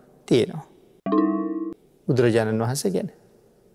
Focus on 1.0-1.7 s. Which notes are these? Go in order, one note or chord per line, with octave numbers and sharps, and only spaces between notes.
G3
D#4
E4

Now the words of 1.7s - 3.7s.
බුදුරජාණන් වහස ගැන.